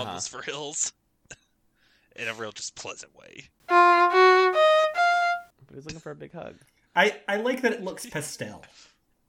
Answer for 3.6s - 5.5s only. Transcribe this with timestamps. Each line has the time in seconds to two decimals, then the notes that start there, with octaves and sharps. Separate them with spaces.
3.70 F4
4.12 F#4
4.55 D#5
4.96 F5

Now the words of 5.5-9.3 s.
But he's looking for a big hug. I I like that it looks pastel.